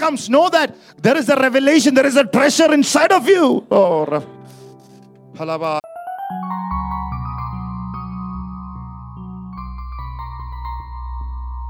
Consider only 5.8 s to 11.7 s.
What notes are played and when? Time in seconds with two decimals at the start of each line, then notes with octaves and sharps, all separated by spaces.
5.84 E5
5.96 F5
6.07 F#5
6.18 G5
6.30 F#3 F#5 G#5
6.43 C#6
6.50 A#5 C6
6.71 C#2 B5 C#6
6.91 B5 C#6
7.12 B2 D6
7.25 D#6
7.38 C6 D6
7.53 F#3
7.94 F#3 C#6 D#6
8.34 C#2
8.76 B2
9.17 F#3
9.53 C#6
9.57 B1 C6 D6
9.78 C6 D6
9.92 D6
9.99 B2 B5 C#6
10.19 A#5 C6
10.40 B1 C6
10.52 B5
10.65 A#5 C6
10.80 B1
11.21 B1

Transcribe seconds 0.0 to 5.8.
comes, know that there is a revelation, there is a treasure inside of you. Oh, Ra- Halaba,